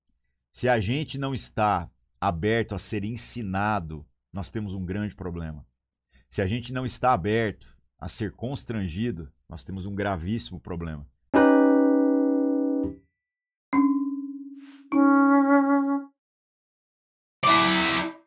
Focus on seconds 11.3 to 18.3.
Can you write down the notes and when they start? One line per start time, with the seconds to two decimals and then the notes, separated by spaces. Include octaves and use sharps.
11.34 C#4 D#4 G4 B4
13.73 C#4 D4
14.92 C#4 D#4
17.44 E4 D5